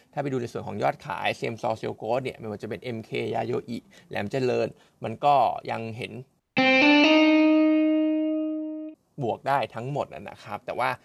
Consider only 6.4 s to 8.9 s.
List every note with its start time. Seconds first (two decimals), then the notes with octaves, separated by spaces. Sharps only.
6.58 C4
6.82 D4
7.04 D#4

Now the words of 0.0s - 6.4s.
ถ้าไปดูในส่วนของยอดขาย same store sales growth เนี่ยไม่ว่าจะเป็น MK ยาโยอิ แหลมเจริญมันก็ยังเห็น